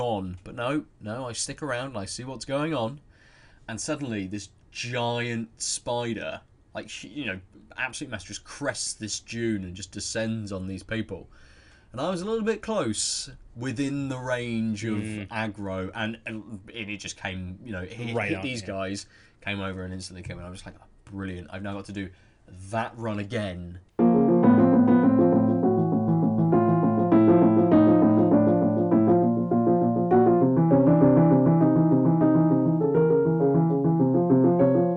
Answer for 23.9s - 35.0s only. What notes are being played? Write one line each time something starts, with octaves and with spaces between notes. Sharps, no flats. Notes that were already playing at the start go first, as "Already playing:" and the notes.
F3 A#3
C#3
F3
A2 B3
F3 C4
A2 B3
F3 B3
A2 C4
F3
A2
F3
A2 F#4
E3
A2
E3
A2
E3
A2 F4
E3
A2
F3
A2 E4
F3
A2
F3
A2 D#4
F3
A2
F3
A2 D4
F3
A2
F3
A2 E4
F3 F4
A#2
F3
A#2 F4
F3
A#2
F3
A#2 F#4
F3 F4
C3
E3
C3 C#4
E3 D4
C3 D4
E3
C3
E3
C3 D#4
E3
C3
E3
C3 D#4
E3
C3
E3
C#3 A4
E3 A#4
C#3 A#4
E3
C#3
E3
C#3
E3
C3
F3
C3
F3
C3 C#5
F3